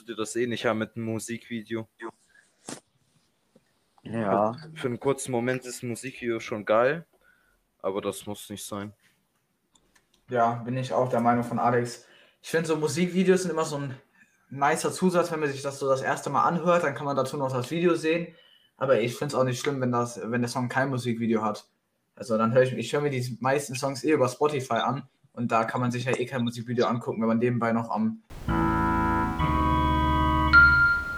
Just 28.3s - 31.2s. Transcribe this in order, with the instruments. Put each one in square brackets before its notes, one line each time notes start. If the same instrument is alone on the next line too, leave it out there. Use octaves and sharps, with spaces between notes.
[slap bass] A1 [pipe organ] E2 E4
[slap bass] D2 C3 [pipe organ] D#4 B5 C#6
[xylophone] F6